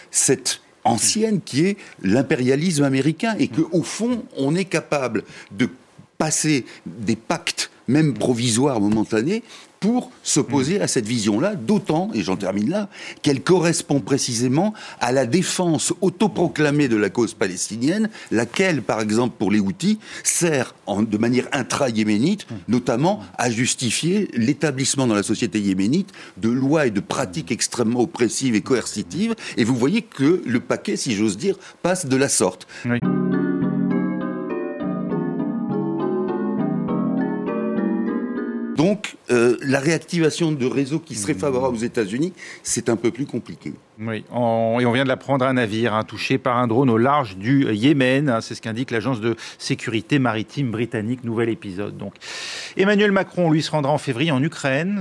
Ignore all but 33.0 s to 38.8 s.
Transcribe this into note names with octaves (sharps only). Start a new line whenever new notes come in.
D3 F#3 B3 D4 F#4
C#4 F4 G#4
D3 F#3 A#3 C#4
B3 D#4 G4 C5
B3 D4 F#4
C4 F4 A4 D5
D#3 F#3 A#3 D4
E3 A3 C4 F4 G#4
G3 A#3 D4
D3 G3 C4 E4 G#4
G#3 B3 D4 F#4
G#3 C4 F4 A4
D#3 F#3 A#3 D4
D3 F#3 A3 C4 D#4
C4 F4 G#4
A3 C#4 F#4 A#4 D5
G3 A#3 C#4 E4 A4
B3 D4 G4 A#4
A#3 D4 F4 G#4